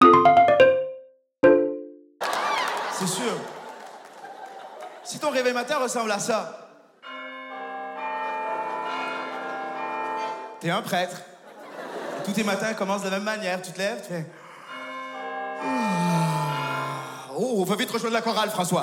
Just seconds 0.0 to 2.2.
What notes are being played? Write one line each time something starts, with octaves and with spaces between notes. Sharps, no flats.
C4 F4 A4 D#6
C6
F5
F5
D5
C5
D4 F4 A4 C5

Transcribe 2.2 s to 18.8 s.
C'est sûr. Si ton réveil matin ressemble à ça, t'es un prêtre. Tous tes matins commencent de la même manière. Tu te lèves, tu fais. Oh, va vite rejoindre la chorale, François.